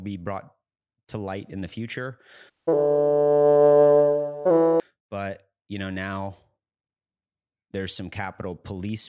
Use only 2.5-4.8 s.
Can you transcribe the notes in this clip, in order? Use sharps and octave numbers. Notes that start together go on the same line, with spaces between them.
E3
D3
F#3
E3